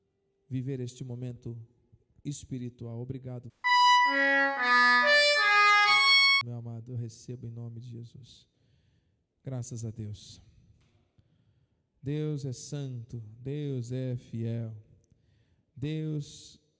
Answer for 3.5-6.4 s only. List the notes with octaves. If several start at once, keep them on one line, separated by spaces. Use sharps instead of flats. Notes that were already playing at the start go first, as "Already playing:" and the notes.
B5
C#4
B3
D5
G#4
C#6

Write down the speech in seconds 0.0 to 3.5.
viver este momento espiritual. Obrigado,